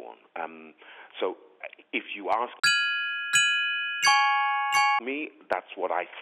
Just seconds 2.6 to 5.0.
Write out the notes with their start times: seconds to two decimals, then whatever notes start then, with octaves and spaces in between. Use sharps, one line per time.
2.64 F6 G#6 D#7 F#7
3.33 F6 G#6 D#7 F#7
4.03 G#5 C#6 G#6 C#7 F7
4.73 G#5 C#6 G#6 C#7 F7